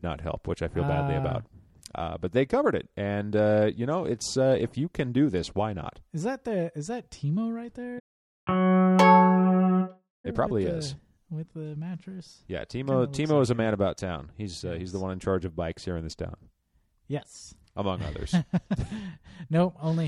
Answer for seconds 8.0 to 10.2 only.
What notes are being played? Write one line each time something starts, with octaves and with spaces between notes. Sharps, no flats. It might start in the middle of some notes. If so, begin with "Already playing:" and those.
F#3
A4 C#5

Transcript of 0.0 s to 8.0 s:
not help, which I feel badly Ah. about. Uh, but they covered it, and uh, you know, it's uh, if you can do this, why not? Is that the is that Timo right there?